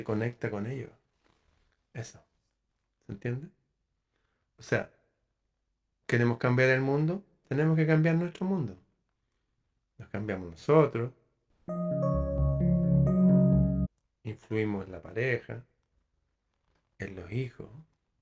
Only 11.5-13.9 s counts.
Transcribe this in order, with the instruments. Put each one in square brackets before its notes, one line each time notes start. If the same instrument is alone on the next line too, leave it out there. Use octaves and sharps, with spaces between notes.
[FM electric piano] F3 D#5
C#3
C#5
C#2
C#2
F3
C#3
F#3 D#5
C#3
C#2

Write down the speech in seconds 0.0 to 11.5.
conecta con ellos. Eso. ¿Se entiende? O sea, queremos cambiar el mundo, tenemos que cambiar nuestro mundo. Nos cambiamos nosotros,